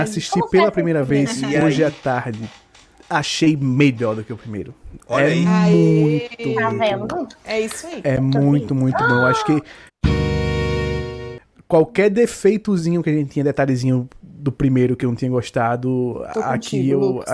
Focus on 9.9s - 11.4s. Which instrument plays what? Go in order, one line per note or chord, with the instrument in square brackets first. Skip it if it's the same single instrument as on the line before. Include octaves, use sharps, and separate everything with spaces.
[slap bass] D2 G2 D#3 [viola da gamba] B2 F#4 A#4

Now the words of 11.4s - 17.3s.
qualquer defeitozinho que a gente tinha, detalhezinho do primeiro que eu não tinha gostado, Tô aqui contigo, eu Lucas.